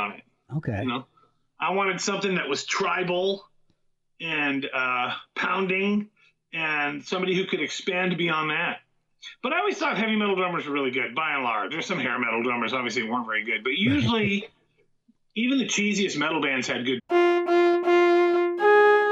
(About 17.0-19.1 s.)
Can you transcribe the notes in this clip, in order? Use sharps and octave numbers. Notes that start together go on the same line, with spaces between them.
F4
F4
F4
G#4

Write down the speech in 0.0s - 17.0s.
on it. Okay. You know, I wanted something that was tribal and uh, pounding, and somebody who could expand beyond that. But I always thought heavy metal drummers were really good, by and large. There's some hair metal drummers, obviously, weren't very good, but usually, even the cheesiest metal bands had good